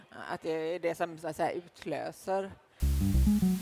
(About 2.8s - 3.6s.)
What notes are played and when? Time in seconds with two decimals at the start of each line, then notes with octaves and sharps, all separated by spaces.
2.82 C#2
3.01 G2
3.14 C2
3.26 G#3
3.42 F#3